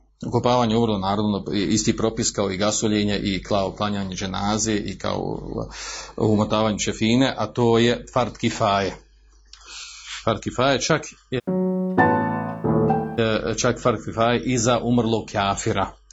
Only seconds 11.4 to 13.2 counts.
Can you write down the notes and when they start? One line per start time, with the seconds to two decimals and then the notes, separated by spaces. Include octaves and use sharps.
11.47 F#3
11.97 A1 B3 F#5 A5 C6 A6
12.64 D#1 A2
12.90 G5